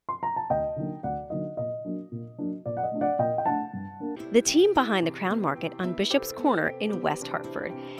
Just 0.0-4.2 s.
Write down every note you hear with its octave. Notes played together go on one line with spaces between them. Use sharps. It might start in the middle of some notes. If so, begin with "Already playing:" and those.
C6
A#5
A5
D2 D#5 G5
D3 F#3 A#3 D#4
D2 D5 F#5
D3 F#3 A#3 D#4 D#5
A#2 D#5
F#3 A#3 D4
A#2
F#3 A#3 D4
A#2 D5
F#5
D#5
A3 D4
D5 F#5
A#2 D#5 G5
G5
A3 D4 F#5 A5
G2
A#3 D4